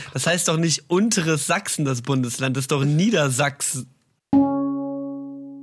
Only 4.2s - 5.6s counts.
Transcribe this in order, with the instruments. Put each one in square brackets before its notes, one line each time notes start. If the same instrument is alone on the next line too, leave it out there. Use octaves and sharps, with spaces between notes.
[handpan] C#4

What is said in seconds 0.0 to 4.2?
Das heißt doch nicht unteres Sachsen, das Bundesland. Das ist doch Niedersachsen.